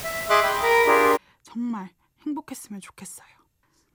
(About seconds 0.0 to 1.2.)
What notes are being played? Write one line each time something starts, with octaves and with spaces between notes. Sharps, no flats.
E5
G#4 D#5 E5 C6 D6 F#6
G5 B5
A#4 A#5 B5
D4 F4 G4 G#4 A#4